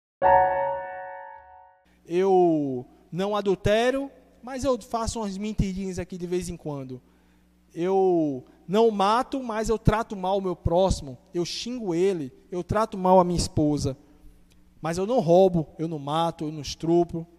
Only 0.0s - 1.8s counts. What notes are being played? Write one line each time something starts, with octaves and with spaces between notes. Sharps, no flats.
C#5 F#5 A5 A#5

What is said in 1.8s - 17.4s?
Eu não adultero, mas eu faço umas mentirinhas aqui de vez em quando eu não mato, mas eu trato mal o meu próximo, eu xingo ele, eu trato mal a minha esposa. Mas eu não roubo, eu não mato, eu não estrupo.